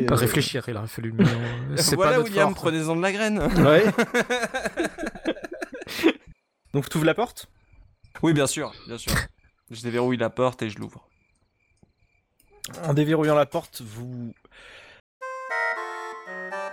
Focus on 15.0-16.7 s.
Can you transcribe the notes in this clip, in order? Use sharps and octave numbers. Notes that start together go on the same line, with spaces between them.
C5
A#4 D#5 E5 F#5
F4 A4 C#6
F#3 D#5
G3 D5 G5 A5